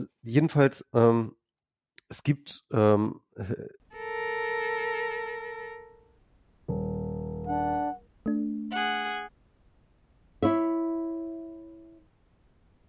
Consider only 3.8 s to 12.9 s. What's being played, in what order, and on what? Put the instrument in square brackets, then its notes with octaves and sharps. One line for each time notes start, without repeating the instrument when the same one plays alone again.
[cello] A4 A#4
[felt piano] D#1
[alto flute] D4 [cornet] F#5
[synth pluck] A3 D4
[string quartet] G#4 F#5
[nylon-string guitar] E4 C#5 E5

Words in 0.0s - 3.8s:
jedenfalls, ähm, es gibt ähm, äh,